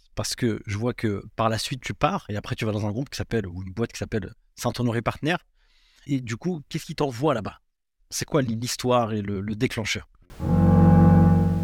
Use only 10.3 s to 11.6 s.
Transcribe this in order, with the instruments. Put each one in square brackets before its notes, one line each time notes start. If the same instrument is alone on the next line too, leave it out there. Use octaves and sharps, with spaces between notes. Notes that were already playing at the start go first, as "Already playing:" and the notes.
[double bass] F#1 E3